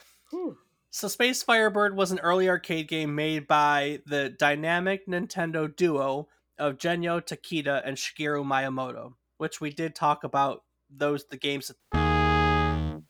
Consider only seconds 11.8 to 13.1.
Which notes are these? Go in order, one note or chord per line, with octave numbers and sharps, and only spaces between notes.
D#2 G#4